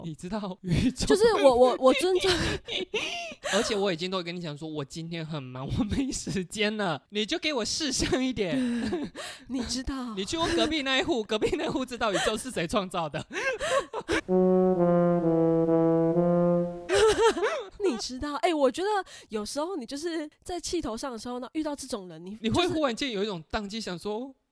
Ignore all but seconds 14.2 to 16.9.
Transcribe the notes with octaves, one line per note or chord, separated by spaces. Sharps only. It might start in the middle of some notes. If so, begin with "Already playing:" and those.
F#3
F3
E3
E3
F3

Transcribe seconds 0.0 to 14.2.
你知道宇宙？就是我我我尊重而且我已经都跟你讲说，我今天很忙，我没时间了， 你就给我试上一点。你知道？你去问隔壁那一户，隔壁那户知道宇宙是谁创造的？